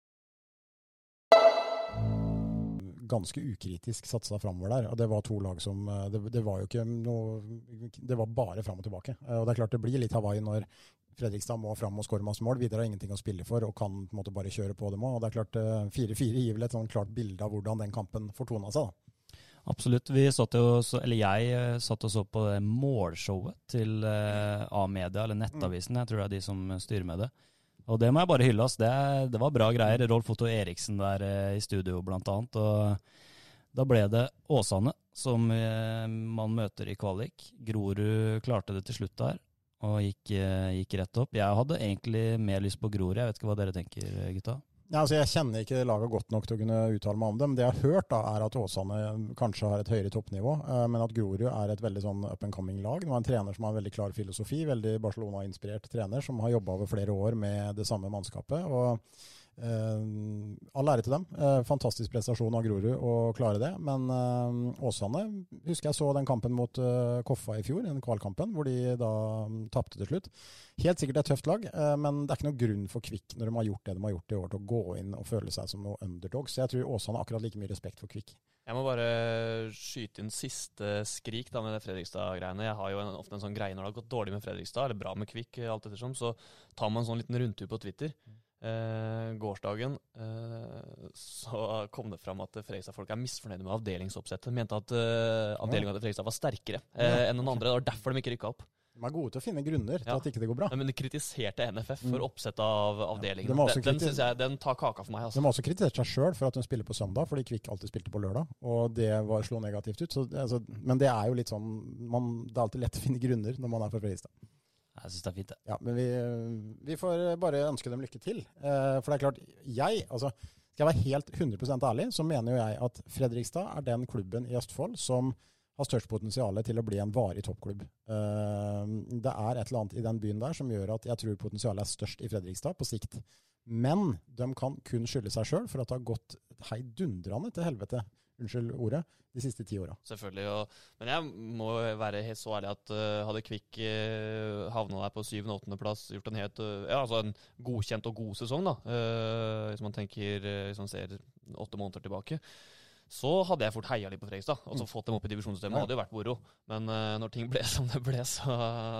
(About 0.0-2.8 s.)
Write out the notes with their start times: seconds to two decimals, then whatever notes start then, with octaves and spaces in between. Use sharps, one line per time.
1.32 E5
1.91 A1